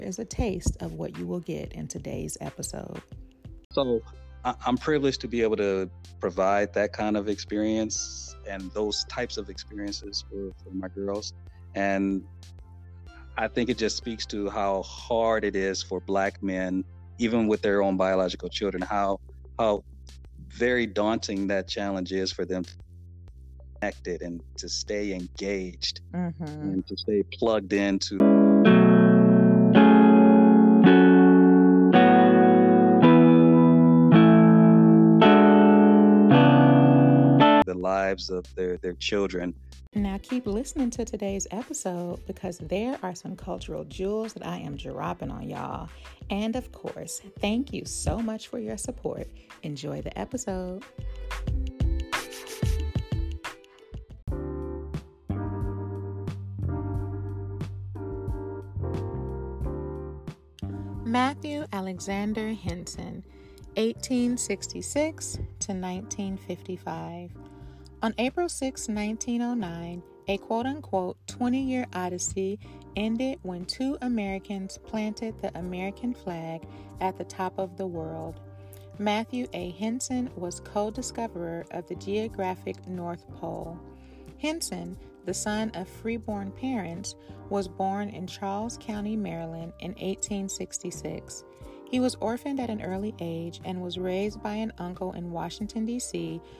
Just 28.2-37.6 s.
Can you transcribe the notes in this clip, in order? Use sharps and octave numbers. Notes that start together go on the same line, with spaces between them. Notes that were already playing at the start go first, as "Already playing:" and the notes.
Already playing: G#3 C#4 E4 B4 D5
B2 F#3 A3
F#3 A3 C#4 G#4
F#3 C#4 F#4 A4
A2 F#3 B3 F#4
E3 B3 E4 B4
E3 A3 E4
G#3 D4 F#4 A4 E5
C#3 E3 B3 D4
A3 D4 A4